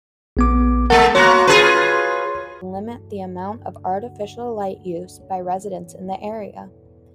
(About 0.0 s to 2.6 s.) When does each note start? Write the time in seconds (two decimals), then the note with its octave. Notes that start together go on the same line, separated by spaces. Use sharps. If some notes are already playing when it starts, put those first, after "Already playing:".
0.37 A#1 B3 D6
0.90 G#3 A4 A#4 F#5
1.15 A#3 F#4 C#5 C6
1.47 F4 G#4 B4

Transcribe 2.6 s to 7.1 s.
limit the amount of artificial light use by residents in the area.